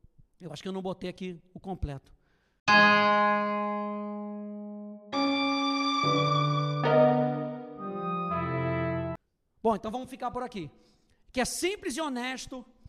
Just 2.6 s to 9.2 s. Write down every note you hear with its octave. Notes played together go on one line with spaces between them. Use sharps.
G#3 G#4
C#4 D6
D3 B4
B3 A#4 D#5
F3 G3 D#6
F2 C3 E4 A4